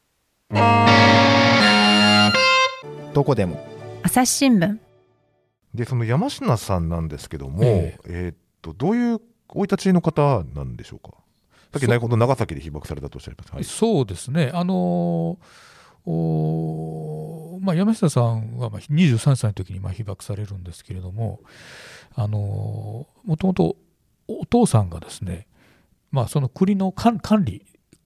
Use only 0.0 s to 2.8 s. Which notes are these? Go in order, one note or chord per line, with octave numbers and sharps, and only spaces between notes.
G#2 A#3
A#2 C#4
G#2 F6
C5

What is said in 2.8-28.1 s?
どこでも。朝日新聞。で、その山科さんなんですけども、えー、えー、っと、どういう生い立ちの方なんでしょうか？さっき長崎で被爆されたとおっしゃいます、はい、そうですね。あのー、おまあ、山下さんはまあ23歳の時にまあ被爆されるんですけれども、あのー、もともとお父さんがですね、まあ、その国の管理、